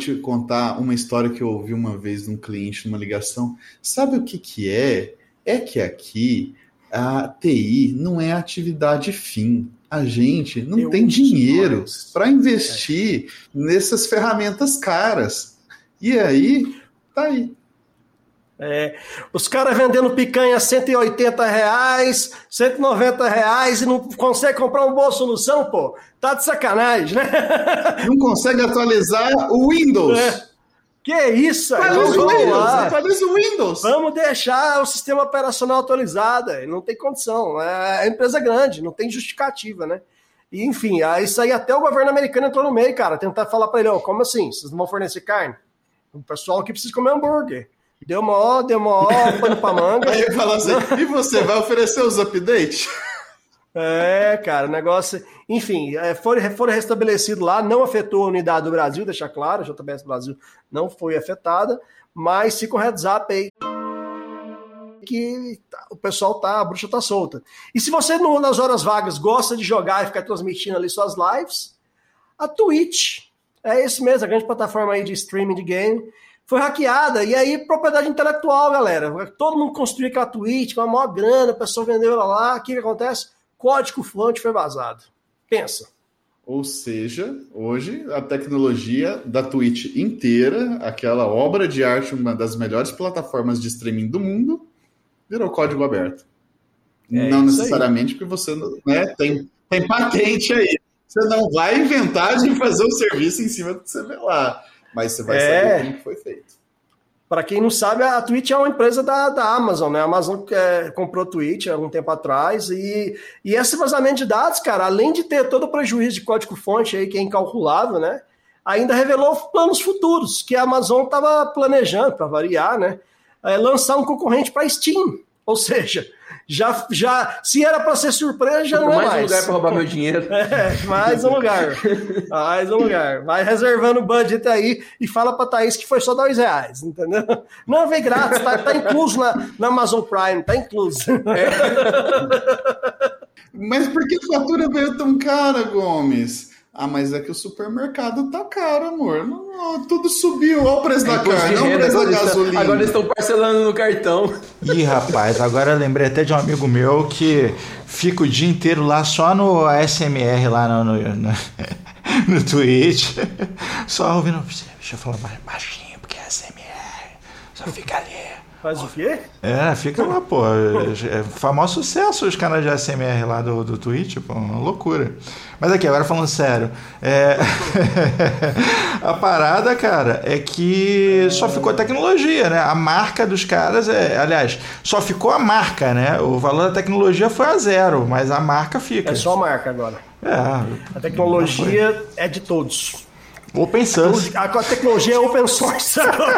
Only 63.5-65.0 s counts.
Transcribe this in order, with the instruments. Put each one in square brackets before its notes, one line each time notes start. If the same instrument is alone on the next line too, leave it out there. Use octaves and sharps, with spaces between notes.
[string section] A3 [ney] D#4 [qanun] C5 [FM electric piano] D#5 C6 E6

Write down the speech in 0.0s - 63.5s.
te contar uma história que eu ouvi uma vez de um cliente numa ligação. Sabe o que, que é? É que aqui a TI não é atividade fim. A gente não eu tem dinheiro para investir é. nessas ferramentas caras. E aí, tá aí. É, os caras vendendo picanha 180 reais, 190 reais e não consegue comprar uma boa solução, pô. Tá de sacanagem, né? Não consegue atualizar o Windows. É. Que isso? Vamos, o Windows, lá. atualiza o Windows. Vamos deixar o sistema operacional atualizado. Não tem condição. É, é empresa grande, não tem justificativa, né? E, enfim, isso aí até o governo americano entrou no meio, cara. Tentar falar para ele, oh, como assim? Vocês não vão fornecer carne? O pessoal aqui precisa comer hambúrguer. Deu mó, deu mó pano pra manga. Aí fala assim, e você vai oferecer os updates? É, cara, o negócio. Enfim, é, foram, foram restabelecidos lá, não afetou a unidade do Brasil, deixar claro, a JBS Brasil não foi afetada, mas fica um heads up aí